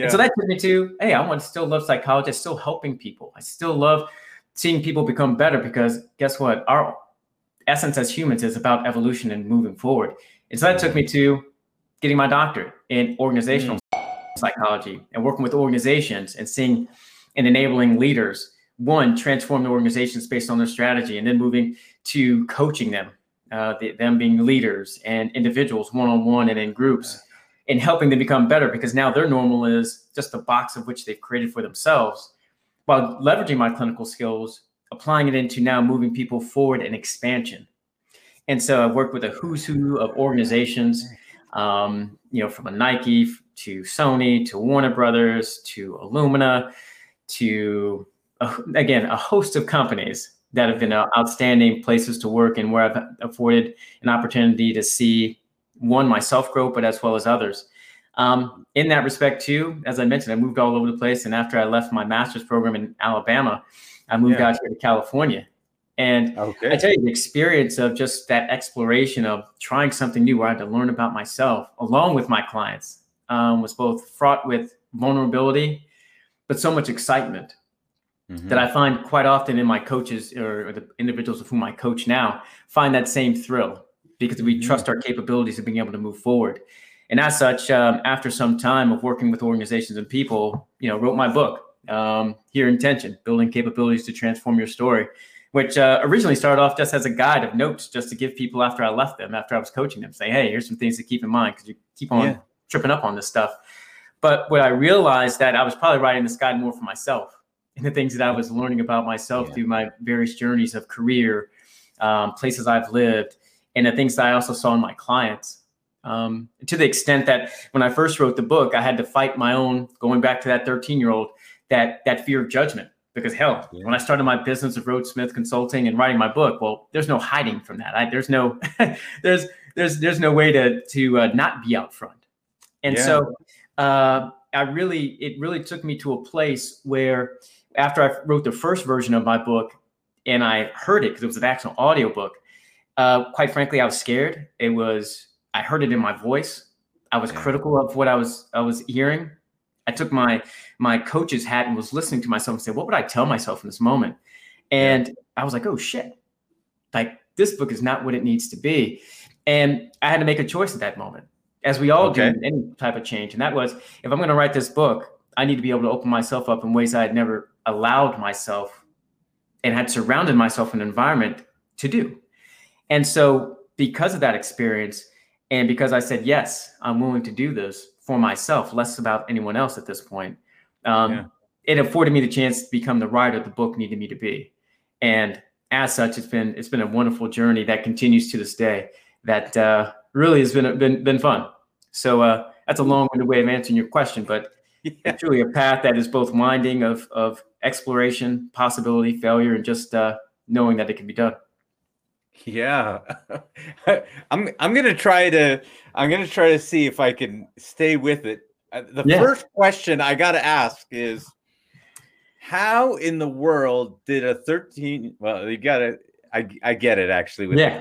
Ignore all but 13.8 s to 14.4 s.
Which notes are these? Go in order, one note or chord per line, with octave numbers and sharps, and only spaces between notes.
F#5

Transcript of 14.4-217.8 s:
psychology and working with organizations and seeing and enabling leaders one transform the organizations based on their strategy and then moving to coaching them uh, the, them being leaders and individuals one-on-one and in groups and helping them become better because now their normal is just the box of which they've created for themselves. While leveraging my clinical skills applying it into now moving people forward and expansion. And so i've worked with a who's who of organizations um, you know, from a Nike to Sony to Warner Brothers to Illumina to again a host of companies that have been outstanding places to work and where I've afforded an opportunity to see one myself grow, but as well as others. Um, in that respect, too, as I mentioned, I moved all over the place, and after I left my master's program in Alabama, I moved yeah. out here to California. And okay. I tell you, the experience of just that exploration of trying something new, where I had to learn about myself along with my clients, um, was both fraught with vulnerability, but so much excitement mm-hmm. that I find quite often in my coaches or, or, the individuals of whom I coach now find that same thrill because we mm-hmm. trust our capabilities of being able to move forward. And as such, um, after some time of working with organizations and people, you know, wrote my book, um, Here Intention, Building Capabilities to Transform Your Story which uh, originally started off just as a guide of notes just to give people after I left them, after I was coaching them, say, hey, here's some things to keep in mind because you keep on yeah. tripping up on this stuff. But what I realized that I was probably writing this guide more for myself and the things that I was learning about myself yeah. through my various journeys of career, um, places I've lived, and the things that I also saw in my clients. Um, to the extent that when I first wrote the book, I had to fight my own, going back to that 13 year old, that that fear of judgment because hell, yeah. when I started my business of Rhodes Smith Consulting and writing my book, well, there's no hiding from that. I, there's no, there's there's there's no way to to uh, not be out front. And yeah. so uh, I really, it really took me to a place where after I wrote the first version of my book and I heard it because it was an actual audio book. Uh, quite frankly, I was scared. It was I heard it in my voice. I was yeah. critical of what I was I was hearing. I took my my coach's hat and was listening to myself and said, what would I tell myself in this moment? And I was like, oh shit, like this book is not what it needs to be. And I had to make a choice at that moment, as we all okay. do in any type of change. And that was, if I'm going to write this book, I need to be able to open myself up in ways I had never allowed myself and had surrounded myself in an environment to do. And so, because of that experience, and because I said, yes, I'm willing to do this for myself, less about anyone else at this point, um, yeah. it afforded me the chance to become the writer the book needed me to be. And as such, it's been it's been a wonderful journey that continues to this day. That uh, really has been been been fun. So uh, that's a long-winded way of answering your question, but yeah. it's really a path that is both winding of of exploration, possibility, failure, and just uh, knowing that it can be done. Yeah. I'm I'm going to try to I'm to try to see if I can stay with it. Uh, the yeah. first question I got to ask is how in the world did a 13 well you got to I, I get it actually with yeah.